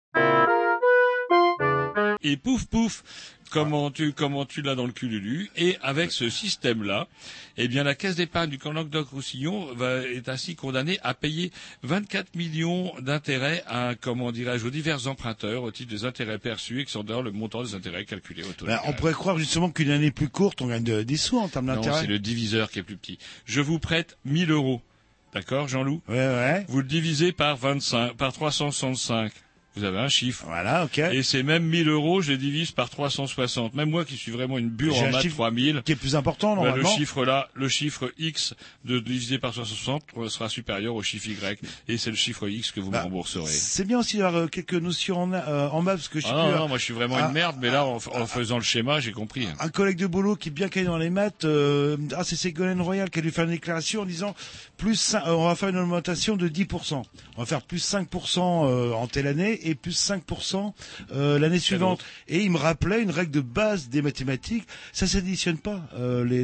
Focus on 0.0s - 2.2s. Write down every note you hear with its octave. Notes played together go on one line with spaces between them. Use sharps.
A#2 C#3 C4 E4
F4 G#4 A#4
B4
F4 C6
E2 C#3 D4
G#3